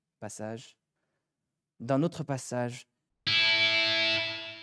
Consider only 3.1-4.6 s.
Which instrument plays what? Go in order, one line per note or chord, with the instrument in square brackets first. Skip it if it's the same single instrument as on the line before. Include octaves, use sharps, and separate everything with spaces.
[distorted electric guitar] E4 A4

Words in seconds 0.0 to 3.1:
passage. Dans notre passage,